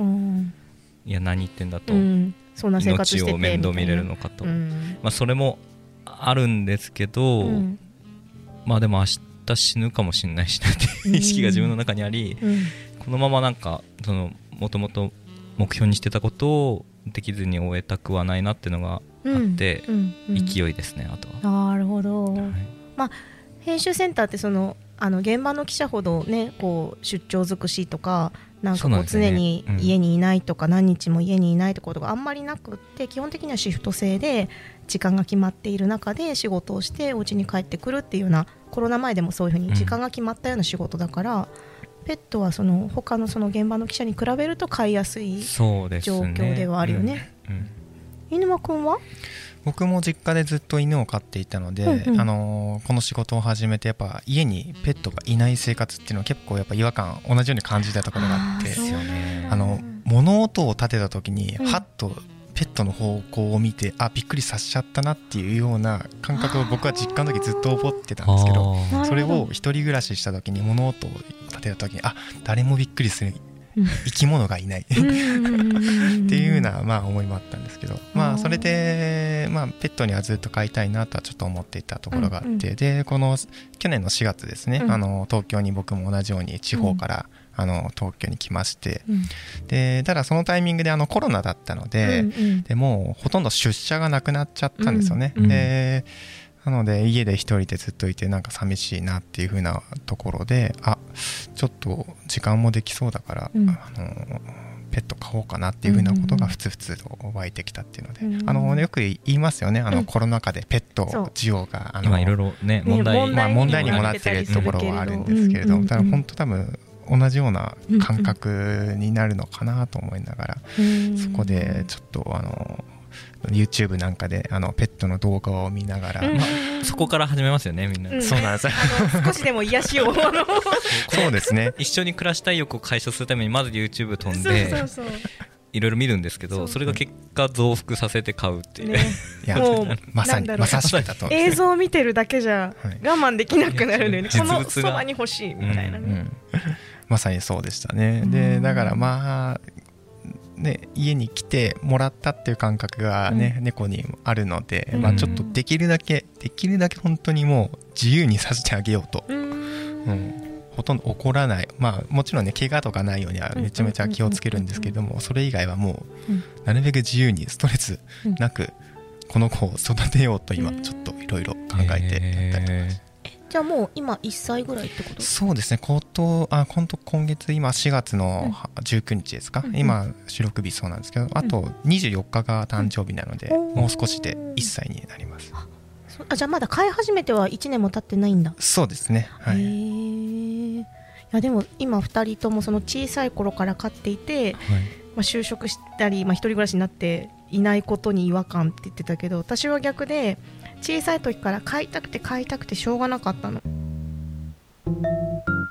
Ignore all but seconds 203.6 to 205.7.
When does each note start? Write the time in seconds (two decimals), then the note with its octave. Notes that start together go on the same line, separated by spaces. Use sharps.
203.65 D#2
204.86 G#1 E3 F3
205.04 E5
205.47 F#2 C#3 E3 F6